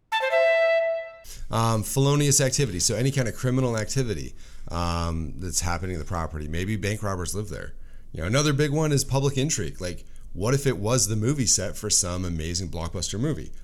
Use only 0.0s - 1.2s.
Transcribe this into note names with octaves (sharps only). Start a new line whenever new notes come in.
A5
C5
E5